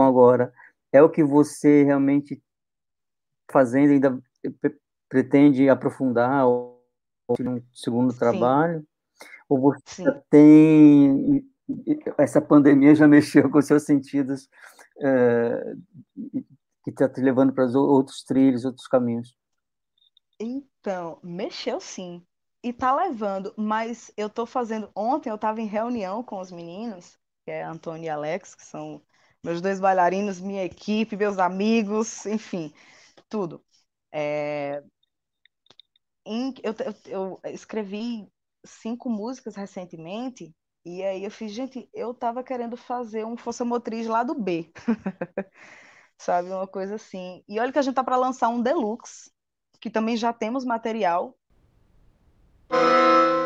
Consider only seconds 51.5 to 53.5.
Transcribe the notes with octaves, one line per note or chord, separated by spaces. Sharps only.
E3 B3 C5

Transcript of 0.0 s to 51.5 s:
agora é o que você realmente fazendo ainda pretende aprofundar ou um segundo Sim. trabalho? Ou você Sim. tem essa pandemia já mexeu com seus sentidos é, que está te levando para outros trilhos, outros caminhos? Então, mexeu sim. E tá levando, mas eu tô fazendo. Ontem eu estava em reunião com os meninos, que é Antônio e Alex, que são meus dois bailarinos, minha equipe, meus amigos, enfim, tudo. É... Eu, eu, eu escrevi cinco músicas recentemente, e aí eu fiz, gente, eu tava querendo fazer um Força Motriz lá do B. sabe? Uma coisa assim. E olha que a gente tá para lançar um deluxe, que também já temos material